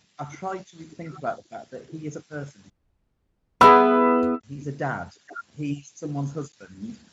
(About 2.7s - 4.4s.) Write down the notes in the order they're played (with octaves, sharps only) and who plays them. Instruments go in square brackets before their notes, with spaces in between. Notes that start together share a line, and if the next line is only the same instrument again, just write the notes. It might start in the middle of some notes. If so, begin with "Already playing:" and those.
[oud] B3 E4 G#4 [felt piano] B5 E6